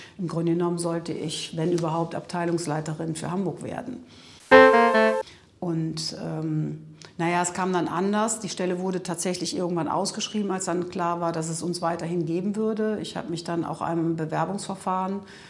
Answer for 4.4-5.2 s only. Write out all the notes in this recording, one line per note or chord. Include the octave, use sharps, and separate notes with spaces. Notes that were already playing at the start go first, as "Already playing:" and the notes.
C4 A4 C5
A#3
A3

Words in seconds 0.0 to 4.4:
im Grunde genommen sollte ich, wenn überhaupt, Abteilungsleiterin für Hamburg werden.